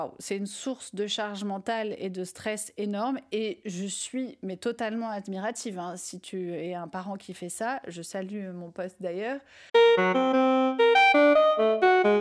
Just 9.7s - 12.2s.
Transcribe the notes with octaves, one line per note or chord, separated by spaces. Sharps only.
A#4
F#3
C4
C4
A#4
G5
D4
D#5
A3
F#4
G#3